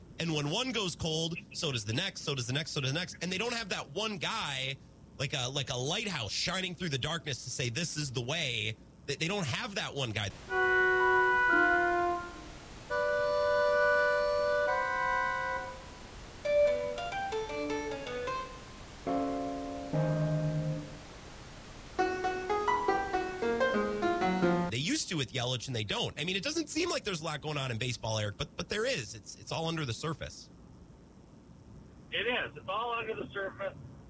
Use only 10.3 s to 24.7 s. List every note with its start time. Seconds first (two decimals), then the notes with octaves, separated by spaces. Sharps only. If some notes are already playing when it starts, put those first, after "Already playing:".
10.50 F#4 B4
11.00 B5
11.50 D#4 F4 F6
12.90 B4 D5
14.68 C5 F#5 B5
16.45 D5
16.67 B3
16.98 F5
17.12 G5
17.32 A4
17.49 D4
17.70 A4
17.91 C#4
18.07 B3
18.27 C5
19.07 C#4 F#4 A4 C5 D5 F5
19.92 D2 D#3 D4 C5 D#5 G#5
21.99 F#4
22.24 F#4
22.50 G#4
22.68 B5
22.88 G4
23.13 F#4
23.42 A#3
23.60 C5
23.74 G#3
24.02 F4
24.21 F#3
24.42 F3